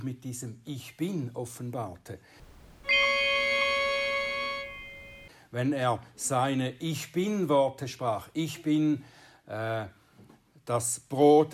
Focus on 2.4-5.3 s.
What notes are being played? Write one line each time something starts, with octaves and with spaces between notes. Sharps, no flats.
C#5 C#6 C7 D#7 G7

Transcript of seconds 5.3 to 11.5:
Wenn er seine Ich bin Worte sprach, ich bin äh, das Brot